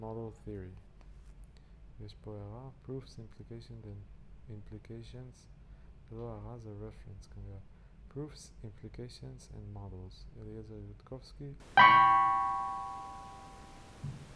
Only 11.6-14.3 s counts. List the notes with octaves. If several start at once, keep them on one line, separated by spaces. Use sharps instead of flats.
G5 B5 C#6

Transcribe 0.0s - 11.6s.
model theory. יש פה הערה, proofs, implications and implications, זה לא הערה, זה reference כנראה. Proofs, implications and models. Eliezer Yudkowsky,